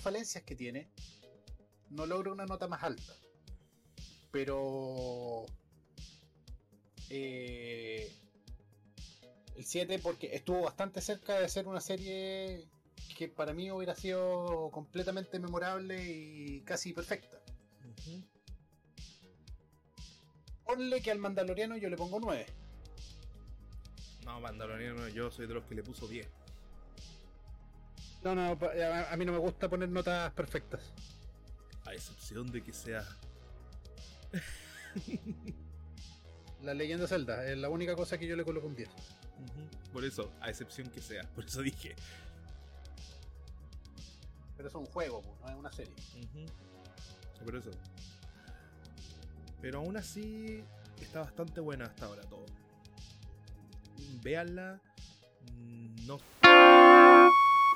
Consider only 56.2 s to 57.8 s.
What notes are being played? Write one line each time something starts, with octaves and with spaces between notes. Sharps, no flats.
C4 D4 F4 C#6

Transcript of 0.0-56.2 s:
falencias que tiene, no logra una nota más alta. Pero eh, el 7 porque estuvo bastante cerca de ser una serie que para mí hubiera sido completamente memorable y casi perfecta. Ponle que al Mandaloriano yo le pongo 9. No, Mandaloriano, yo soy de los que le puso 10. No, no, a mí no me gusta poner notas perfectas. A excepción de que sea. La leyenda Zelda es la única cosa que yo le coloco un 10. Por eso, a excepción que sea. Por eso dije. Pero es un juego, pues, no es una serie. Por eso. Pero aún así, está bastante buena hasta ahora todo. Véanla, no